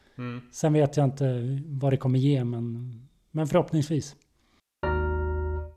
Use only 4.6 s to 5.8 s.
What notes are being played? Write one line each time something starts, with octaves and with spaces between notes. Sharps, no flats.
G#1 D#2 F#4 D5 A#5 F6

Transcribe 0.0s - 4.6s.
Mm. Sen vet jag inte vad det kommer ge men, men förhoppningsvis.